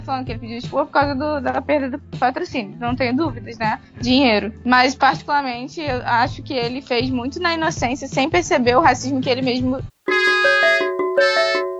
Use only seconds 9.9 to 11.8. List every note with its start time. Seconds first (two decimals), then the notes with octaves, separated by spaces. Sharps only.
10.08 F#4 G#4
10.27 F#4
10.44 C#5
10.63 E5
10.81 F#4
10.99 F#4
11.17 A4 C#5
11.36 E5
11.55 F#4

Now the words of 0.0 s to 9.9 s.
falando que ele pediu desculpa por causa do, da perda do patrocínio, não tenho dúvidas, né? Dinheiro. Mas, particularmente, eu acho que ele fez muito na inocência, sem perceber o racismo que ele mesmo